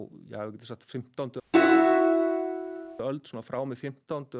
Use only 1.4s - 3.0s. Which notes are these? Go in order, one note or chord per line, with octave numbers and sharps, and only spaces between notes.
E4 F#4 E5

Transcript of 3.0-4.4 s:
öld, svona frá með 15.